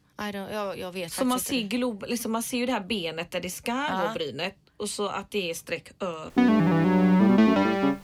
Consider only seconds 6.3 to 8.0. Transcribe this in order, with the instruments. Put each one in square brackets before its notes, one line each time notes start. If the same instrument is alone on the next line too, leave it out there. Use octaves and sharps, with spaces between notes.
[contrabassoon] F#2 [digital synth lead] B3
[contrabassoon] G2 [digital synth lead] A3
[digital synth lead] E3
F#3
E3
F#3
[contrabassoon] A2 [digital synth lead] G3
[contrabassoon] B2
[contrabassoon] A2 [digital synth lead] A3
[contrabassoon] F#2
[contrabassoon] G2 [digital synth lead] G3
[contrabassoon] A2
C#3